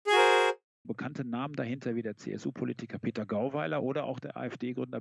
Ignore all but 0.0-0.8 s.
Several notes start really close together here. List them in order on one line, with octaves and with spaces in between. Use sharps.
G#4 G#5 F#4 A#4 C5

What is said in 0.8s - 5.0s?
bekannte Namen dahinter wie der CSU-Politiker Peter Gauweiler oder auch der AfD-Gründer